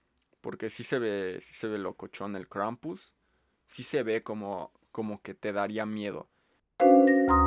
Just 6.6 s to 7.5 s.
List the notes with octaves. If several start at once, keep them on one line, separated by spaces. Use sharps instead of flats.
C#4 D4 F#4 B4 C5 F5
A#6
D2 A#5 C6 D#6